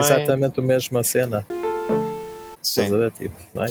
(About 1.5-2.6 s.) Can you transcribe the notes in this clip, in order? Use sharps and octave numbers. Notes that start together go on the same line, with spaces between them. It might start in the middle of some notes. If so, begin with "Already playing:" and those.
Already playing: F4 G#4
A4
D3 F3 A3 A4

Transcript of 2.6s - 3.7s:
Sim. Tipo, não é?